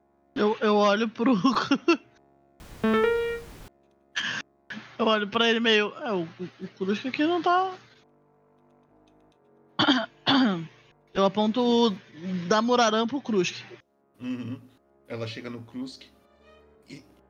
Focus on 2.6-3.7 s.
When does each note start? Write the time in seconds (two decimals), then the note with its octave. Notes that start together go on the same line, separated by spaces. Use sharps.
2.84 A3
2.94 A4
3.04 A#4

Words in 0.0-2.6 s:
Eu, eu olho pro.